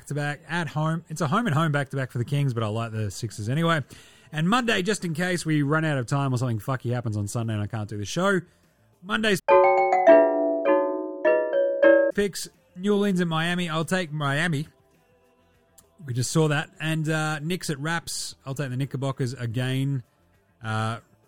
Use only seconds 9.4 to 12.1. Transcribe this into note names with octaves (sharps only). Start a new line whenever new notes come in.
F#4 A4 C#5 A5
G5
G5
F#5
D4 F4 G#4 B4 E5
D#4 F#4 A4 C#5
F4 G#4 B4 D#5
C#5
E4 G4 A#4 C#5 D5